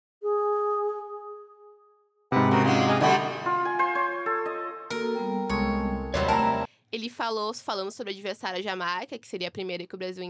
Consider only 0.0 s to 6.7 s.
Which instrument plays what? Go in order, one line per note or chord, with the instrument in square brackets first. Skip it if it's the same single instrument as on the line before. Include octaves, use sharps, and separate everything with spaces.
[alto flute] G#4
[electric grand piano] G#2 C3 [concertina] B4 F#5
[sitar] C#3 [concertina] F#4 A#4
[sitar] F#3 G#3 [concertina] F4
[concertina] G#4 D#5 F5
[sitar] D3 F#3 G3 [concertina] A3 D4 E4
[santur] F4
G#5
C5
C#5
A4
D#5
[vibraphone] A#3 F#4 A4 [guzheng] A#4
[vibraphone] G3 B3 G5
[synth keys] C2 G#3 A4 [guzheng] C#5
[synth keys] D#2 F4 B4 [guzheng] C3 F#3 G3 [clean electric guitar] C#5 D#5
[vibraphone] A3 [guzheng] E4 A#4 [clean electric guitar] A5 A#5 [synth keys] E7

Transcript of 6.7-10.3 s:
ele falou, falando sobre a adversária Jamaica, que seria a primeira que o Brasil ia